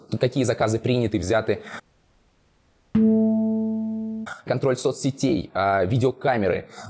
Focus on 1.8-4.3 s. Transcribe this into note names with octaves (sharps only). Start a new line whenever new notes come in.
A3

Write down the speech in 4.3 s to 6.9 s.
контроль соцсетей, а, видеокамеры.